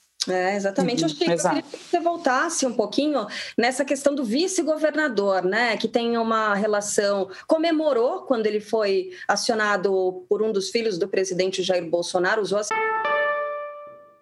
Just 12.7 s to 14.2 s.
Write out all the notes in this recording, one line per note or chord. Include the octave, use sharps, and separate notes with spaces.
A4
D5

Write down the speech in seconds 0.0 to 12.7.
É, exatamente. Uhum, eu achei que eu queria que você voltasse um pouquinho nessa questão do vice-governador, né? Que tem uma relação. Comemorou quando ele foi acionado por um dos filhos do presidente Jair Bolsonaro, usou as